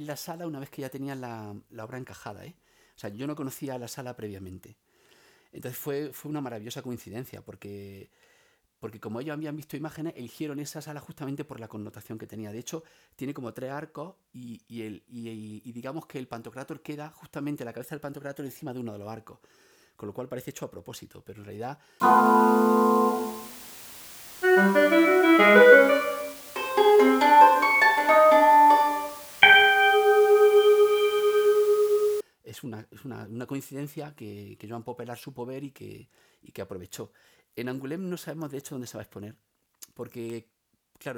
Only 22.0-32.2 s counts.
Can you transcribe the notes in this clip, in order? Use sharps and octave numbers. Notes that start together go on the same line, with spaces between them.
A3 B3 F4
F#4
G3
D4
E4
F#4
E4
G#3
B4
C#4
D5
C5
G#4
C4
D4
C5
C#6
A5
D4
D#4
D4
D5
G#4 G5